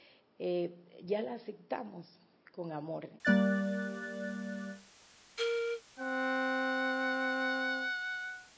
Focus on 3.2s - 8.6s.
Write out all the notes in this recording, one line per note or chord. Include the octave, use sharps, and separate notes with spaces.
G3 A#3 D5 F#6 A6
A#4
C4 F#5